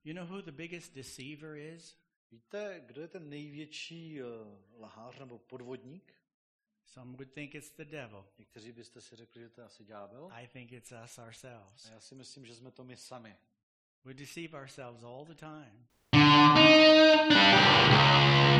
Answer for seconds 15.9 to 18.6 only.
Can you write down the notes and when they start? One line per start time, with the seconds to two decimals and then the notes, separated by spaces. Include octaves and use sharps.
16.14 D3
16.56 D#4
17.31 G3 D4
17.53 C#2 G4
17.90 C#2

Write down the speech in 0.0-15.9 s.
You know who the biggest deceiver is? Víte, kdo je ten největší eh, lhář nebo podvodník? Some would think it's the devil. Někteří byste si řekli, že to je asi ďábel. I think it's us ourselves. A já si myslím, že jsme to my sami. We deceive ourselves all the time.